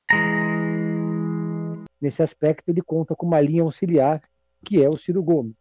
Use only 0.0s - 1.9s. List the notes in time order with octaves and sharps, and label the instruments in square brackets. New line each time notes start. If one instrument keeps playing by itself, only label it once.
[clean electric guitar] E3 G#3 A#5